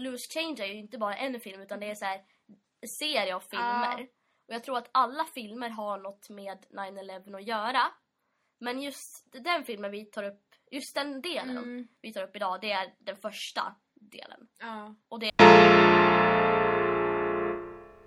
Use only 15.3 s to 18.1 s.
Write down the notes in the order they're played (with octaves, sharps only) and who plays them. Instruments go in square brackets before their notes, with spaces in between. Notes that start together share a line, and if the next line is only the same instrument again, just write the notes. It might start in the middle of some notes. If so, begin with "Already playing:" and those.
[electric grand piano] A#1 G#3 F4 A4 A#5